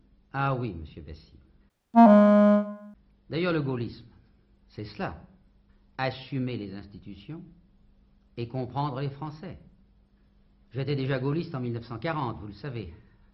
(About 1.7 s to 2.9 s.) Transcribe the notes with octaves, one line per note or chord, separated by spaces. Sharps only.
A#3
G#3